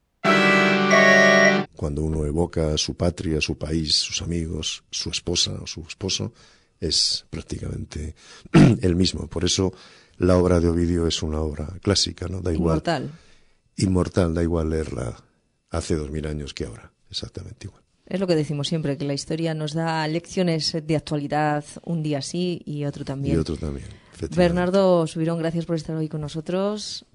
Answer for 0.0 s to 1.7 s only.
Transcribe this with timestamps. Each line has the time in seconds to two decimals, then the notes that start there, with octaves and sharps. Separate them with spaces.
0.25 D3 D#3 F#3 G3 E4 E5
0.90 C#5 D#5 E5 A#6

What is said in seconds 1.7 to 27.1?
cuando uno evoca a su patria, su país, sus amigos, su esposa o su esposo, es prácticamente el mismo. Por eso la obra de Ovidio es una obra clásica, ¿no? Da igual. Inmortal. Inmortal, da igual leerla hace dos mil años que ahora. Exactamente igual. Es lo que decimos siempre, que la historia nos da lecciones de actualidad un día sí y otro también. Y otro también. Bernardo Subirón, gracias por estar hoy con nosotros.